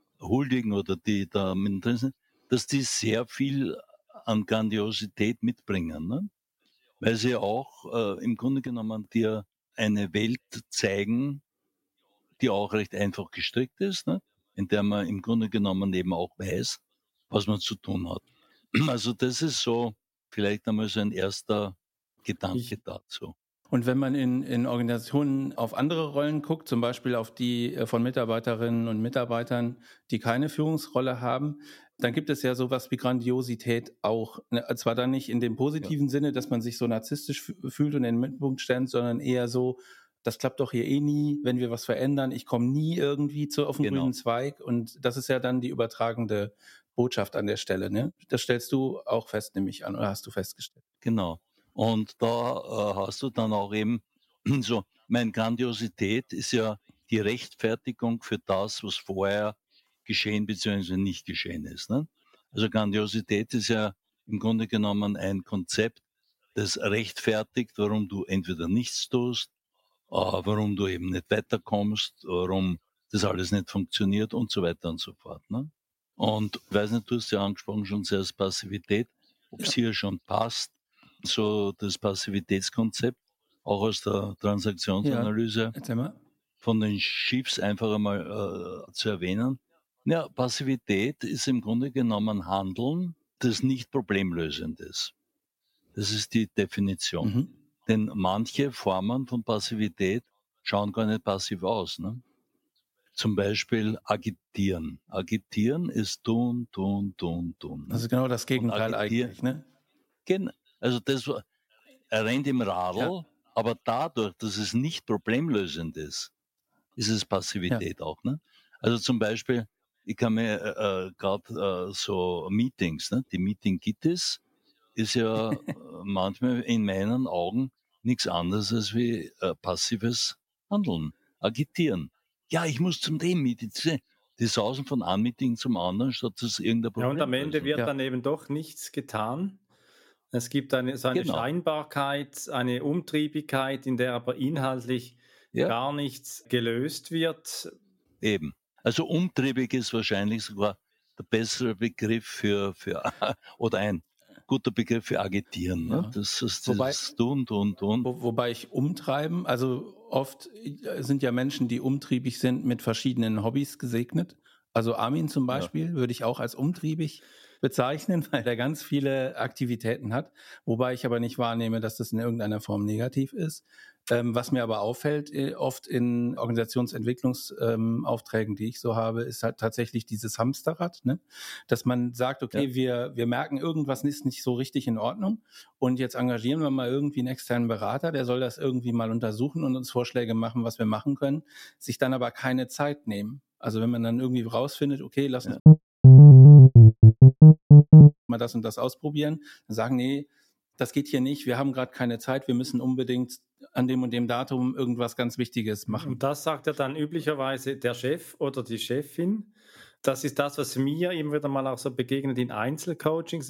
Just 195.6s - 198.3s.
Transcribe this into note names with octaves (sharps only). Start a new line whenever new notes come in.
D#3
C3
D3
C3
D3
C3
A#2
A2
A2
C3
D#3
D3
D#3
D3